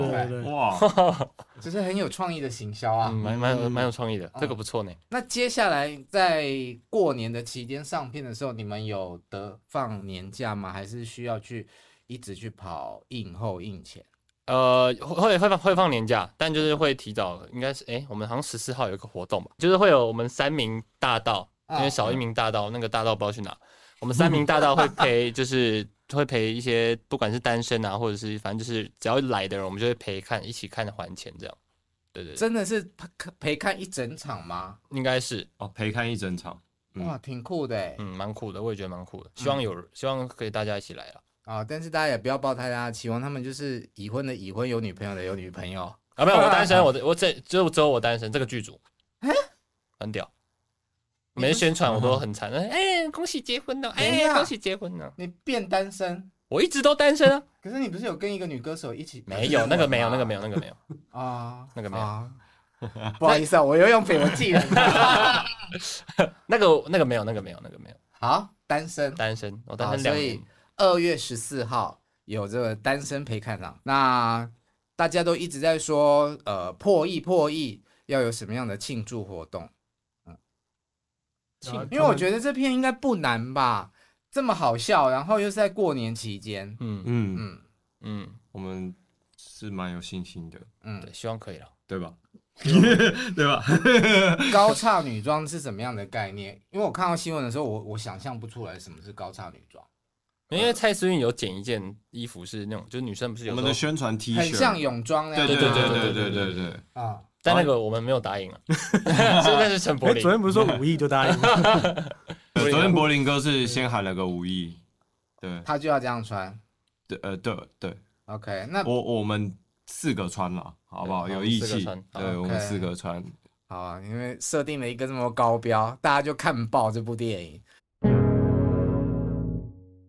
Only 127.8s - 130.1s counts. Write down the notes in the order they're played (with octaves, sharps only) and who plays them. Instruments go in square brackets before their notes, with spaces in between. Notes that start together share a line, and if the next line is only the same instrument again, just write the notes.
[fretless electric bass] A1 B2 G#3 [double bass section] F#2